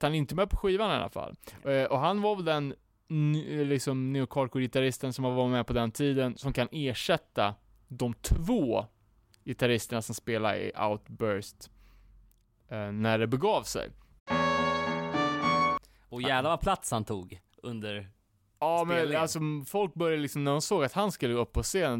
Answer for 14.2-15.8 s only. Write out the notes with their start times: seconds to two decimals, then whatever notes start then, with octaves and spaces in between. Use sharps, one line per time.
14.29 E2 C#5
14.58 E2
14.87 E2
15.14 D3 D5
15.42 E2 C#6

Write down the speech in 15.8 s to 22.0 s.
Och jävlar vad plats han tog under Ja men alltså folk började liksom, när de såg att han skulle upp på scenen,